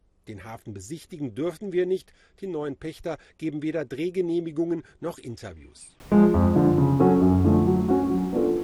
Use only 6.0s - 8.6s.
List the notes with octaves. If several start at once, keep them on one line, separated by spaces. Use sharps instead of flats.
F3 G#3
F2
D3 F3
C#3
F#3 C#4 F#4 A4
F#2
D3 F3 A3
F#3
C#4 F#4
F#3
B3 D4 F4 A4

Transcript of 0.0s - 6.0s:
Den Hafen besichtigen dürfen wir nicht. Die neuen Pächter geben weder Drehgenehmigungen noch Interviews.